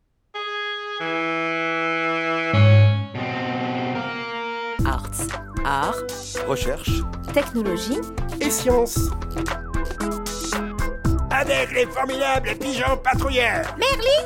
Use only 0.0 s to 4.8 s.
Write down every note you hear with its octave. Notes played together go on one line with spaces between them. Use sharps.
G#4
E3
G#2 C#4
B2 C4
A#4 F5